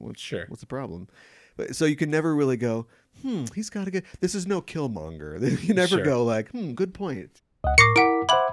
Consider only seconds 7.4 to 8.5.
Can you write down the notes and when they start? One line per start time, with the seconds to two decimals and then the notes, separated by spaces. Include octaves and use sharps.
7.64 C#2 D#5 F#5
7.78 A2 A#4 C#6 D6 A#6 C7 C#7
7.96 E4 A#4 F#5 D6 B6 D7
8.29 C5 E5 F#5 B5 D6 G#6 F#7